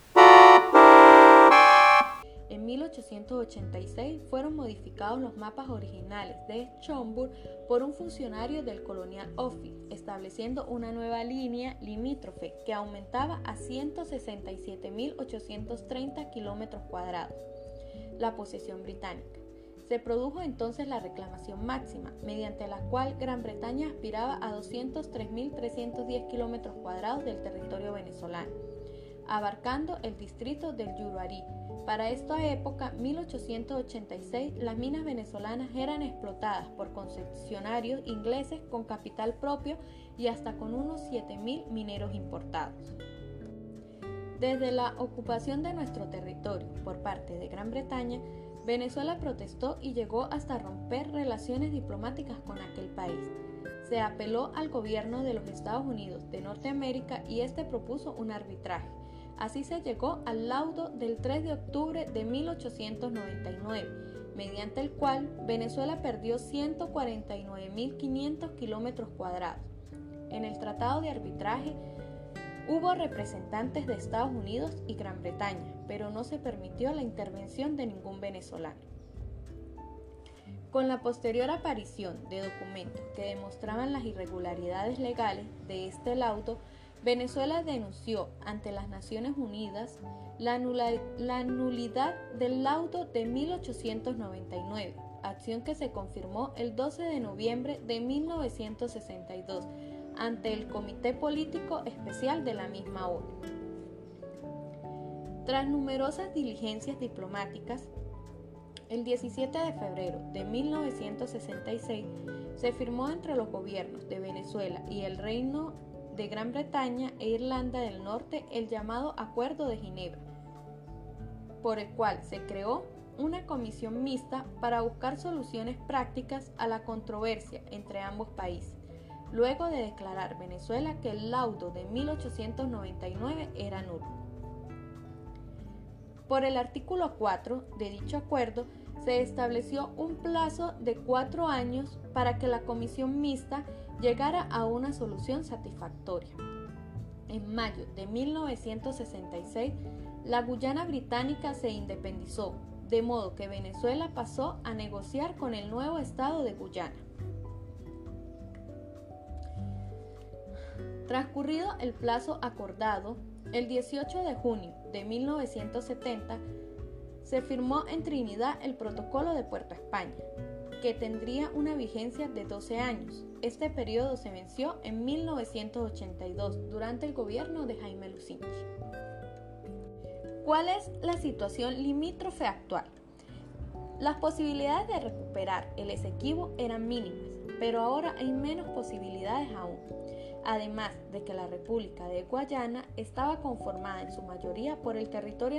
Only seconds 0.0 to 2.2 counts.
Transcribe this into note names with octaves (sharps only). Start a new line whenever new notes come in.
F4 F#4 A4 D5 A#5 B5
D4 E4 G4 A#4 C5
D5 G5 G#5 C6 C#6 E6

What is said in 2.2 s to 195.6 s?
en 1886 fueron modificados los mapas originales de Schomburg por un funcionario del Colonial Office, estableciendo una nueva línea limítrofe que aumentaba a 167.830 kilómetros cuadrados. La posesión británica. Se produjo entonces la reclamación máxima, mediante la cual Gran Bretaña aspiraba a 203.310 kilómetros cuadrados del territorio venezolano, abarcando el distrito del Yuruarí, para esta época, 1886, las minas venezolanas eran explotadas por concesionarios ingleses con capital propio y hasta con unos 7.000 mineros importados. Desde la ocupación de nuestro territorio por parte de Gran Bretaña, Venezuela protestó y llegó hasta romper relaciones diplomáticas con aquel país. Se apeló al gobierno de los Estados Unidos de Norteamérica y este propuso un arbitraje Así se llegó al laudo del 3 de octubre de 1899, mediante el cual Venezuela perdió 149.500 kilómetros cuadrados. En el tratado de arbitraje hubo representantes de Estados Unidos y Gran Bretaña, pero no se permitió la intervención de ningún venezolano. Con la posterior aparición de documentos que demostraban las irregularidades legales de este laudo, Venezuela denunció ante las Naciones Unidas la, nulidad del laudo de 1899, acción que se confirmó el 12 de noviembre de 1962 ante el Comité Político Especial de la misma ONU. Tras numerosas diligencias diplomáticas, el 17 de febrero de 1966 se firmó entre los gobiernos de Venezuela y el Reino de Gran Bretaña e Irlanda del Norte el llamado Acuerdo de Ginebra, por el cual se creó una comisión mixta para buscar soluciones prácticas a la controversia entre ambos países, luego de declarar Venezuela que el laudo de 1899 era nulo. Por el artículo 4 de dicho acuerdo, se estableció un plazo de cuatro años para que la comisión mixta llegara a una solución satisfactoria. En mayo de 1966, la Guyana británica se independizó, de modo que Venezuela pasó a negociar con el nuevo estado de Guyana. Transcurrido el plazo acordado, el 18 de junio de 1970 se firmó en Trinidad el Protocolo de Puerto España, que tendría una vigencia de 12 años. Este periodo se venció en 1982 durante el gobierno de Jaime Lucinchi. ¿Cuál es la situación limítrofe actual? Las posibilidades de recuperar el Esequibo eran mínimas, pero ahora hay menos posibilidades aún. Además de que la República de Guayana estaba conformada en su mayoría por el territorio